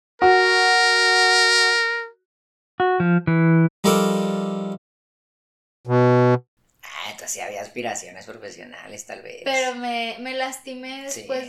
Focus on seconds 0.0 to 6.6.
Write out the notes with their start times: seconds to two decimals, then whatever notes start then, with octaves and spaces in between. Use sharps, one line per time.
0.22 F#4 A#4
2.80 F#4
3.00 F3
3.27 E3
3.84 F3 G3 D#4 A4 A#4 D5
5.87 B2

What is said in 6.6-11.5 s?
Ah, entonces sí había aspiraciones profesionales, tal vez. Pero me, me lastimé después Sí.